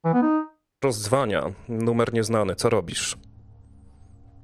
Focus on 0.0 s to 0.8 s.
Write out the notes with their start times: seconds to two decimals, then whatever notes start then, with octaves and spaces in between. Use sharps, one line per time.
0.05 E3
0.14 B3
0.22 D#4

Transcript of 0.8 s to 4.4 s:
rozdzwania. Numer nieznany. Co robisz?